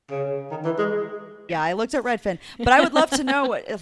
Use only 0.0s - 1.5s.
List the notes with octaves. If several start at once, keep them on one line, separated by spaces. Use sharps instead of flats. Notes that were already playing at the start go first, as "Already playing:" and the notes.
C#3
D#3
E3
G#3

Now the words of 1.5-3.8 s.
Yeah, I looked at Redfin, but I would love to know what, if,